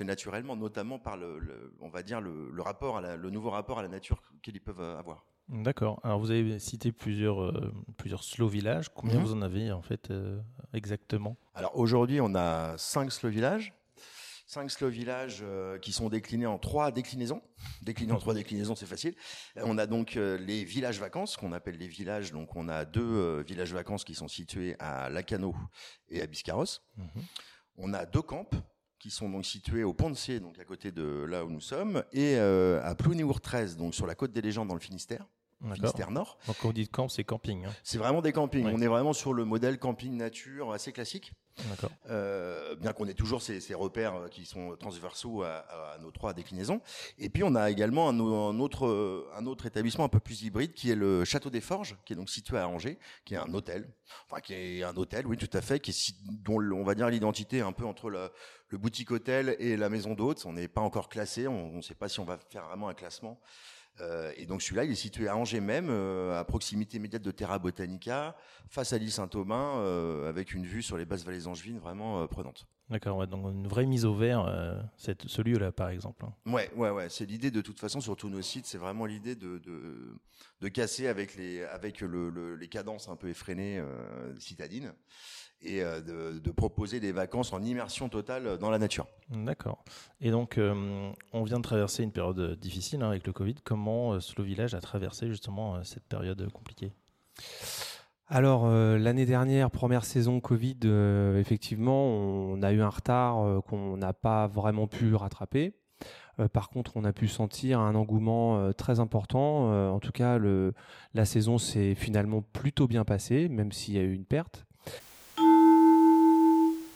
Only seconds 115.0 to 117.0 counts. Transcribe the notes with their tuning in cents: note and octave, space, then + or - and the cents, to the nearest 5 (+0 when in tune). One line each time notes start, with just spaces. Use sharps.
E4 -30 A5 +0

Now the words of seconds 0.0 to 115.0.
fait naturellement, notamment par le, le on va dire le, le rapport à la, le nouveau rapport à la nature qu'ils peuvent avoir. D'accord. Alors vous avez cité plusieurs plusieurs slow villages. Combien mhm. vous en avez en fait exactement? Alors aujourd'hui, on a cinq slow villages cinq slow villages euh, qui sont déclinés en trois déclinaisons. Déclinés en trois déclinaisons, c'est facile. On a donc euh, les villages vacances qu'on appelle les villages. Donc on a deux euh, villages vacances qui sont situés à Lacano et à Biscarrosse. Mhm. On a deux camps qui sont donc situés au Pont donc à côté de là où nous sommes, et à Plounéour 13, donc sur la côte des légendes dans le Finistère. Finistère Nord. Donc quand on dit camp, c'est camping. Hein. C'est vraiment des campings. On est vraiment sur le modèle camping nature assez classique. Euh, bien qu'on ait toujours ces, ces, repères qui sont transversaux à, à, nos trois déclinaisons. Et puis on a également un, un, autre un autre établissement un peu plus hybride qui est le Château des Forges, qui est donc situé à Angers, qui est un hôtel, enfin qui est un hôtel, oui tout à fait, qui est dont on va dire l'identité un peu entre le, le boutique hôtel et la maison d'hôtes. On n'est pas encore classé, on ne sait pas si on va faire vraiment un classement. Euh, et donc celui-là, il est situé à Angers même, euh, à proximité immédiate de Terra Botanica, face à l'île Saint-Thomas, euh, avec une vue sur les basses vallées angevines vraiment prenante. D'accord, ouais, donc une vraie mise au vert, cette, ce lieu-là par exemple. Hein. Ouais, ouais, ouais. C'est l'idée de toute façon sur tous nos sites, c'est vraiment l'idée de, de, de casser avec les avec le, le les cadences un peu effrénées citadines et euh, de, de, proposer des vacances en immersion totale dans la nature. D'accord. Et donc, euh, on vient de traverser une période difficile hein, avec le Covid. Comment euh, Slow Village a traversé justement cette période compliquée? Alors l'année dernière, première saison Covid, effectivement, on a eu un retard qu'on n'a pas vraiment pu rattraper. par contre, on a pu sentir un engouement très important. en tout cas, la saison s'est finalement plutôt bien passée, même s'il y a eu une perte.